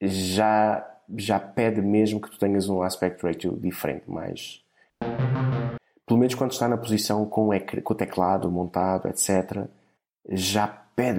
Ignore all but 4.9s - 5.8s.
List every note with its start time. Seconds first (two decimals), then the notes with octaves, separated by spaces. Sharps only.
5.02 A#2
5.19 C3
5.35 C3
5.52 A#2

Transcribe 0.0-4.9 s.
já, já pede mesmo que tu tenhas um aspect ratio diferente, mas